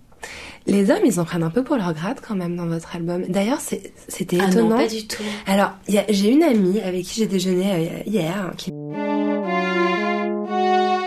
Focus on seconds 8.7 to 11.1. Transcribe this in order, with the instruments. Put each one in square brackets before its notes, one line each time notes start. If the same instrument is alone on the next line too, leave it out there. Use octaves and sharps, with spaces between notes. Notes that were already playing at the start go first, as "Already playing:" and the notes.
Already playing: [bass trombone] D3
[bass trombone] G#3 [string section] D4
[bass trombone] F#3 [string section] F4
[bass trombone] G#3
[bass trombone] G#3 [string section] F#4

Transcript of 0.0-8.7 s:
Les hommes, ils en prennent un peu pour leur grade quand même dans votre album. D'ailleurs, c'était ah étonnant. non pas du tout Alors, j'ai une amie avec qui j'ai déjeuné euh, hier qui